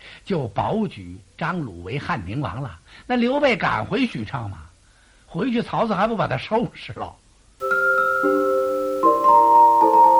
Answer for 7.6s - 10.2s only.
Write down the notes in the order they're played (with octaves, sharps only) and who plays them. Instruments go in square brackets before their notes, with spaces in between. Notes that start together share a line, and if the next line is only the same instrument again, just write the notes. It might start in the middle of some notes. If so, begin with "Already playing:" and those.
Already playing: [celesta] G4 C5 E6
F6
E6
D4 G4 C5
E4 A#4 D5 C6
C6
A#5
A#5
E4 A4 C5 A5
A#5
A5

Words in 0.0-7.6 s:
就保举张鲁为汉宁王了。那刘备敢回许昌吗？回去曹操还不把他收拾了？